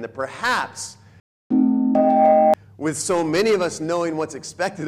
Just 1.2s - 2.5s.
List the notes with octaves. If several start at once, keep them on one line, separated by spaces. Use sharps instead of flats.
A3 C4 D#4
A3 D#4 G4 D#5 G5
D#5 G5
D#5 G5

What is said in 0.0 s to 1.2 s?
that perhaps